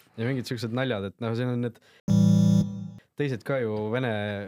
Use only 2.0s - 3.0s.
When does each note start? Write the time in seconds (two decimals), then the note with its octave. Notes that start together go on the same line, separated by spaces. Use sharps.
2.08 A2 E3 G3